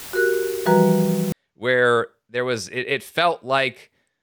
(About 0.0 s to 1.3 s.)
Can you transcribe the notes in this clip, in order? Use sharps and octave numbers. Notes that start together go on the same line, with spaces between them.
F#4 G4 A#4 F#6
E3 F3 G3 F#4 B4 A#5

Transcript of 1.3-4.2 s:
where there was it, it felt like